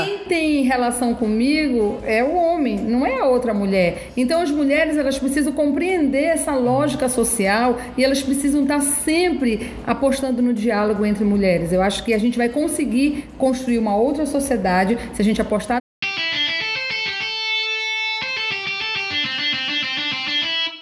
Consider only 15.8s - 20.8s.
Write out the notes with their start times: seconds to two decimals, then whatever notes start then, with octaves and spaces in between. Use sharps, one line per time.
16.03 G4
16.18 E4
16.32 D4
16.47 E4
16.62 A4
16.76 C5
16.91 A4
17.06 G4
17.20 A4
18.23 C5
18.37 A4
18.52 G4
18.67 G4
18.81 A4
18.96 G4
19.10 D4
19.25 C4
19.39 D4
19.54 C4
19.69 D4
19.84 C4
19.98 D4
20.13 C4
20.28 D4
20.42 E4